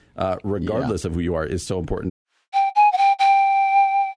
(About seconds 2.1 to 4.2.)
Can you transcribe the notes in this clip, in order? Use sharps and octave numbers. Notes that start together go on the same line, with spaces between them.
G5
G#5
F#5
G5
G5